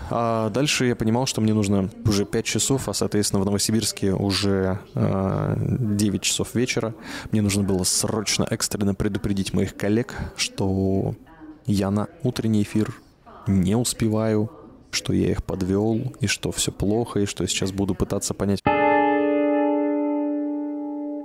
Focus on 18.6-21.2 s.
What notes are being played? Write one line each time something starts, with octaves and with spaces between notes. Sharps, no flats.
D4 G#4 A4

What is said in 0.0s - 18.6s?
А дальше я понимал, что мне нужно уже 5 часов, а, соответственно, в Новосибирске уже а, э, 9 часов вечера. Мне нужно было срочно, экстренно предупредить моих коллег, что я на утренний эфир не успеваю что я их подвел, и что все плохо, и что я сейчас буду пытаться понять